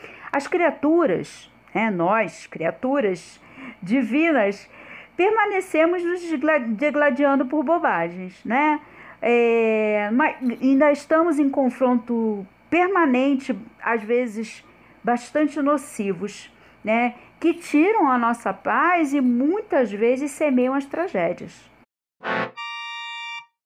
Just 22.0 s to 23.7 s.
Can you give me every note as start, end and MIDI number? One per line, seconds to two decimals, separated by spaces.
22.23 22.43 47
22.23 22.43 53
22.23 22.43 54
22.23 22.43 57
22.23 22.43 59
22.23 22.43 60
22.56 23.38 82
22.56 23.38 86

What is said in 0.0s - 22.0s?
As criaturas, né, nós, criaturas divinas, permanecemos nos degladiando por bobagens, né? É, ainda estamos em confronto permanente, às vezes bastante nocivos, né? Que tiram a nossa paz e muitas vezes semeiam as tragédias.